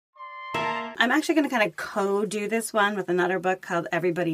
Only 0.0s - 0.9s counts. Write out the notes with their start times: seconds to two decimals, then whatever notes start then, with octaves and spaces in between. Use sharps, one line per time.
0.16 D5 C6
0.54 A#3 E5 A5 A#5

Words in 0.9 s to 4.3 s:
I'm actually going to kind of co do this one with another book called Everybody